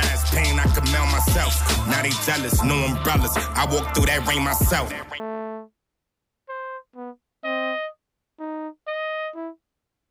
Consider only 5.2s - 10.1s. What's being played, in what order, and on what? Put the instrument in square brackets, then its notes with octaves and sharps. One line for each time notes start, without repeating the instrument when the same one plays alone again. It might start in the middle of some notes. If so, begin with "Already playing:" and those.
Already playing: [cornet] A3
[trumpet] C5
[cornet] B3
[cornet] C4 [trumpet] D#5
[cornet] D#4
[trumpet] D#5
[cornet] E4